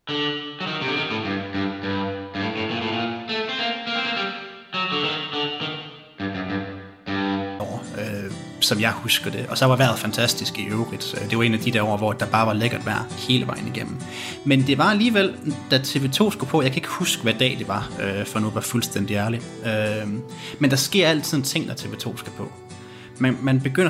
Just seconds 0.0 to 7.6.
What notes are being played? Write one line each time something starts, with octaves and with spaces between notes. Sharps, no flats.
D3
F#3
D#3
C3
D3
D#3
A2
G2
G2
G2
G2
A2
A2
A#2
A2
A#2
A3
C4
A#3
A#3
C4
A#3
G3
F#3
D3
D#3
D3
D#3
G2
F#2
G2
G2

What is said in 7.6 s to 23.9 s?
år, øh, som jeg husker det. Og så var vejret fantastisk i øvrigt. Øh, det var en af de der år, hvor der bare var lækkert vejr hele vejen igennem. Men det var alligevel, da TV2 skulle på, jeg kan ikke huske, hvad dag det var, øh, for nu var fuldstændig ærlig. Øh, men der sker altid en ting, når TV2 skal på. Man, man begynder